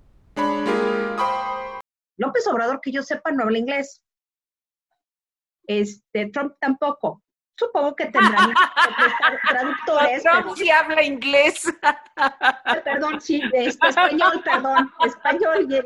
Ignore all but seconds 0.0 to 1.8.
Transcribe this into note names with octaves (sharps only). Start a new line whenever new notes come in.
G#3 D4 C#5 B5
G#3 A#3 F4 G4 G#4 A#4
C5 G5 B5 C#6 D#6